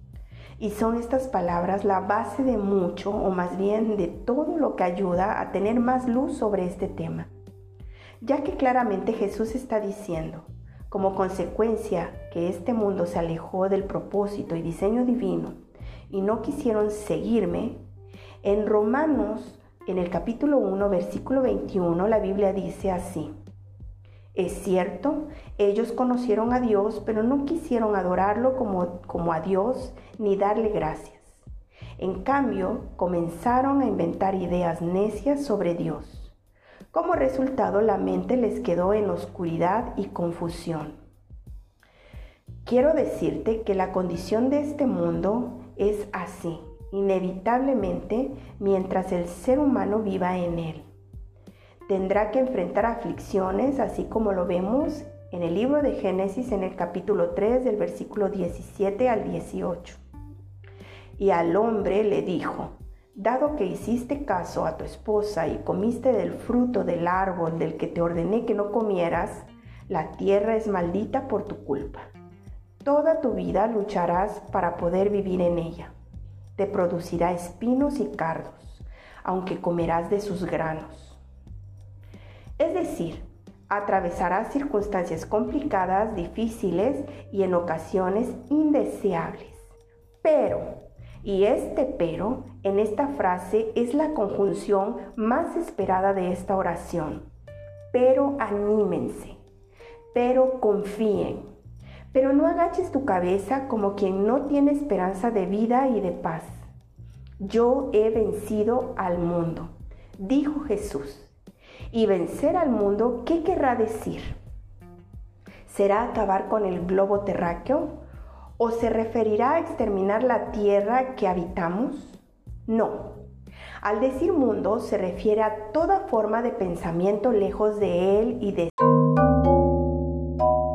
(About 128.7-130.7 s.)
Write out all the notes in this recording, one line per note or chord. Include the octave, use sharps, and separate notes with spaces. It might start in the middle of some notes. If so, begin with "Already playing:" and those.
D#3 B3 A#4 C5 B5 C6
D2 C4 D5 G5 D6 F#6
F4 C#5 G#5
D#5 F#5 B5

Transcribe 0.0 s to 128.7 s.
Y son estas palabras la base de mucho, o más bien de todo lo que ayuda a tener más luz sobre este tema. Ya que claramente Jesús está diciendo, como consecuencia que este mundo se alejó del propósito y diseño divino y no quisieron seguirme, en Romanos, en el capítulo 1, versículo 21, la Biblia dice así, es cierto, ellos conocieron a Dios, pero no quisieron adorarlo como, como a Dios ni darle gracias. En cambio, comenzaron a inventar ideas necias sobre Dios. Como resultado, la mente les quedó en oscuridad y confusión. Quiero decirte que la condición de este mundo es así, inevitablemente, mientras el ser humano viva en él tendrá que enfrentar aflicciones, así como lo vemos en el libro de Génesis en el capítulo 3 del versículo 17 al 18. Y al hombre le dijo, dado que hiciste caso a tu esposa y comiste del fruto del árbol del que te ordené que no comieras, la tierra es maldita por tu culpa. Toda tu vida lucharás para poder vivir en ella. Te producirá espinos y cardos, aunque comerás de sus granos. Es decir, atravesarás circunstancias complicadas, difíciles y en ocasiones indeseables. Pero, y este pero en esta frase es la conjunción más esperada de esta oración. Pero anímense, pero confíen, pero no agaches tu cabeza como quien no tiene esperanza de vida y de paz. Yo he vencido al mundo, dijo Jesús. Y vencer al mundo, ¿qué querrá decir? ¿Será acabar con el globo terráqueo? ¿O se referirá a exterminar la tierra que habitamos? No. Al decir mundo se refiere a toda forma de pensamiento lejos de él y de